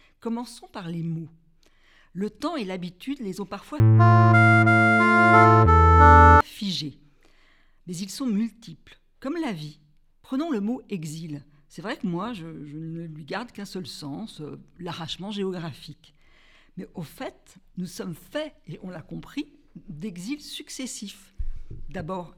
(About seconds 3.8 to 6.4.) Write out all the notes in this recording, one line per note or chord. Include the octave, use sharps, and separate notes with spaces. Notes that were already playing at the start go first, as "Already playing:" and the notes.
Already playing: A2
F4
F5
F5
F4
A4
E2 A4
D4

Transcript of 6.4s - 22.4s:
figés, mais ils sont multiples, comme la vie. Prenons le mot exil. C'est vrai que moi, je, ne lui garde qu'un seul sens, euh, l'arrachement géographique. Mais au fait, nous sommes faits, et on l'a compris, d'exils successifs. D'abord